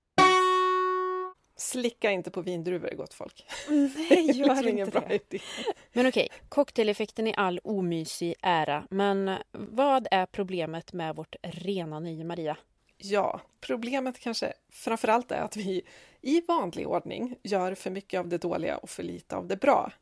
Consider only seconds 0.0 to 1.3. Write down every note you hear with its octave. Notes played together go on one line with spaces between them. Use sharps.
F#4